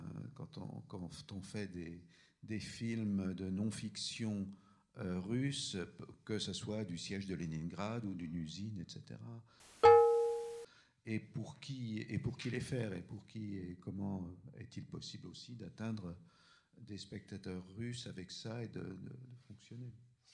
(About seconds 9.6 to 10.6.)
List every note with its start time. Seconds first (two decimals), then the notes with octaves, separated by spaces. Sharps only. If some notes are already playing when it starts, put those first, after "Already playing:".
9.83 A#4 G#5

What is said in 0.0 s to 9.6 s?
quand, on, quand on fait des, des films de non-fiction euh, russe, que ce soit du siège de Leningrad ou d'une usine, etc.